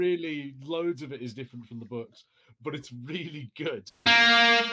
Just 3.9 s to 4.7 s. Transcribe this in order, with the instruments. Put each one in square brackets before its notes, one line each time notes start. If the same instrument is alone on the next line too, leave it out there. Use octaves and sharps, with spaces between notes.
[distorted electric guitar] A#3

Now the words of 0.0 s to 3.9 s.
really loads of it is different from the books, but it's really good.